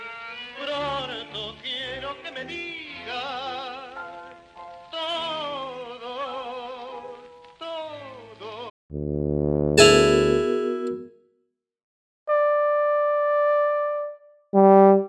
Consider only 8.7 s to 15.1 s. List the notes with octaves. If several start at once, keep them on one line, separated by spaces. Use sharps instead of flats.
D2
B3 E4 F#4 G#4 A#4 G#5 A5 F7
D5
G3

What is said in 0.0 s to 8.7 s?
Pronto quiero que me diga todo